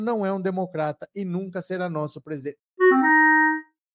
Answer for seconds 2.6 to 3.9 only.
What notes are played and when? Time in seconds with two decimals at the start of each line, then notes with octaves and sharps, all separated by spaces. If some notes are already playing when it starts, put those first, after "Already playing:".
2.80 F#4
2.91 C4
3.02 D#4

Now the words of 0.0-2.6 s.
não é um democrata e nunca será nosso presidente.